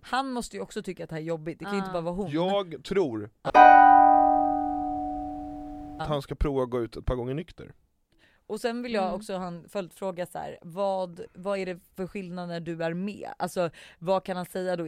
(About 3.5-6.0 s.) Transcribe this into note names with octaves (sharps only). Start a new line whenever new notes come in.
D4 D#5 F#5 G5 B5